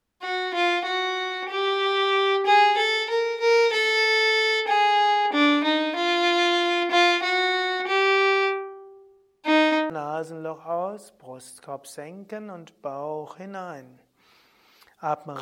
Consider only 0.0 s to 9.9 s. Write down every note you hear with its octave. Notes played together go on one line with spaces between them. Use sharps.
F#4
F4
F#4
G4
G#4
A4
A#4
A#4
A4
G#4
D4
D#4
F4
F4
F#4
G4
D#4